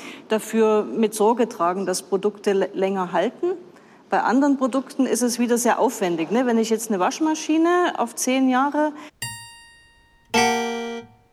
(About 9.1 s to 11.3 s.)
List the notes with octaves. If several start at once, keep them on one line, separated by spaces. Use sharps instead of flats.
A#5
A#3 G4 F#5 A5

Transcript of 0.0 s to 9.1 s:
dafür mit Sorge tragen, dass Produkte länger halten. Bei anderen Produkten ist es wieder sehr aufwendig. Ne? Wenn ich jetzt eine Waschmaschine auf zehn Jahre